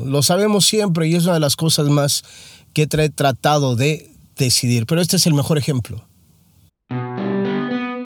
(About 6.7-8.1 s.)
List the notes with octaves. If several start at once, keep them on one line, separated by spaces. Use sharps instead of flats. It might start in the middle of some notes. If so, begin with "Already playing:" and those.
B2
G3
B3
B3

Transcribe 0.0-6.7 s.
Lo sabemos siempre y es una de las cosas más que he tratado de decidir. Pero este es el mejor ejemplo.